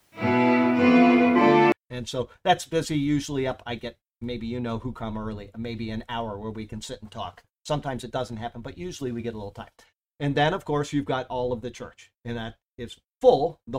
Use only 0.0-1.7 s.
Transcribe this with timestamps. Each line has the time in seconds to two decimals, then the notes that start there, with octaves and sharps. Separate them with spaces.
0.16 B2 B3 E4
0.75 F2 E3 B3 F4 B4
1.35 D3 A3 D4 F4 A4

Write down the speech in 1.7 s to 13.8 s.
And so that's busy. Usually up, I get maybe you know who come early, maybe an hour where we can sit and talk. Sometimes it doesn't happen, but usually we get a little time. And then, of course, you've got all of the church, and that is full the